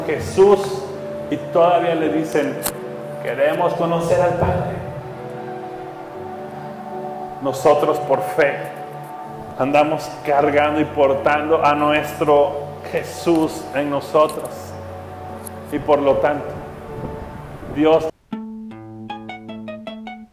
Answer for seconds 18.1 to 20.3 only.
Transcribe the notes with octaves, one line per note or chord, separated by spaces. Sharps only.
A3
A2
A2 G#5
F#5
A3 E5
D#5
A3 E5
F#5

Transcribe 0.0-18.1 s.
Jesús y todavía le dicen, queremos conocer al Padre. Nosotros por fe andamos cargando y portando a nuestro Jesús en nosotros. Y por lo tanto, Dios